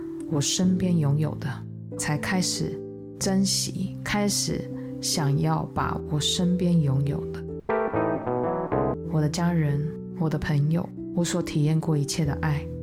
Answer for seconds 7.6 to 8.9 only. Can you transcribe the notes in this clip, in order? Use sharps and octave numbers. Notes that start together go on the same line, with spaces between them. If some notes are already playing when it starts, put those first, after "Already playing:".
A3 G4 A#4 B4 E5
A2 E3 D#4 G4
B2
E3 F#3
C2 D3 G#3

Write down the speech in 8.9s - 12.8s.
我的家人、我的朋友，我所体验过一切的爱，